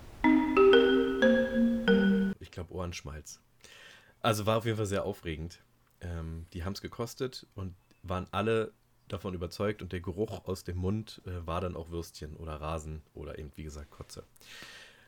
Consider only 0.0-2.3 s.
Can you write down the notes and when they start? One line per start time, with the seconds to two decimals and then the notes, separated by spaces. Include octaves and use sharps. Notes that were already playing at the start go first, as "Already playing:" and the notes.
0.24 C4 D#4
0.57 G4
0.73 A#4
0.89 C4
1.22 A#3 C5
1.55 A#3
1.88 G3 A#4